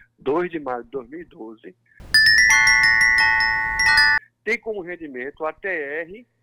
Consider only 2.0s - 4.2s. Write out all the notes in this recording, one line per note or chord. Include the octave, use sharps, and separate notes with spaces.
A6
A#6
B6
A5 C#6 F#6 C7
B6
A#6
B6
A5 C#6 F#6 A#6
A#6
B6
A5 D6 F#6 A#6
A6